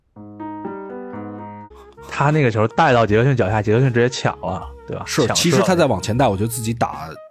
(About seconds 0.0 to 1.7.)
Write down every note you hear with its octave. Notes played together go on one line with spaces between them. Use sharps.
G#2
D#4
G3
B3
G#2
D#4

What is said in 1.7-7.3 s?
他那个球带到杰克逊脚下，杰克逊直接抢了，对吧？是，抢其实他在往前带，我觉得自己打